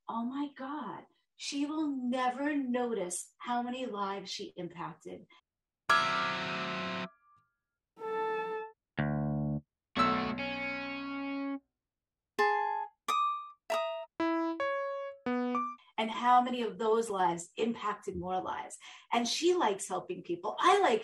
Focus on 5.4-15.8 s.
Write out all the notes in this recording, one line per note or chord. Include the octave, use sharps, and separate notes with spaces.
F#3 C4 E5 D6 F6 G#6
A4 A5
D2
B1 A3 F#4 E6
C#4
G#4 A5 C6
D6 D#6
E5 A#5 D#6
E4
C#5
B3
D6